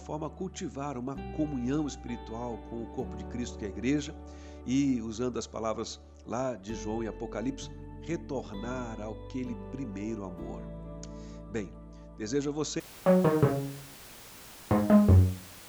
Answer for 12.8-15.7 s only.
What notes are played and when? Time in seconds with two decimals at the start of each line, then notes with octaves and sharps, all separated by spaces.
13.06 F#3
13.24 D#3
13.42 C#3
14.71 G#2
14.90 G#3
15.09 F#2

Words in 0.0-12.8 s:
forma a cultivar uma comunhão espiritual com o corpo de Cristo, que é a igreja, e usando as palavras lá de João e Apocalipse, retornar ao aquele primeiro amor. Bem, desejo a você